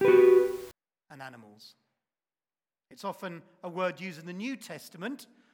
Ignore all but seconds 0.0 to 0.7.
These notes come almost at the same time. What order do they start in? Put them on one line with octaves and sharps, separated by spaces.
G4 B4 F#4